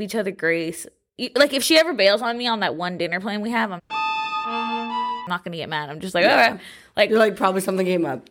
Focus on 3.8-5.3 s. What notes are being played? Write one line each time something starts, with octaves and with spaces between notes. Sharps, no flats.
A5 D#6
A#3 A5
B5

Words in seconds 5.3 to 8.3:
not gonna get mad. I'm just like, all right, like You're like probably something came up.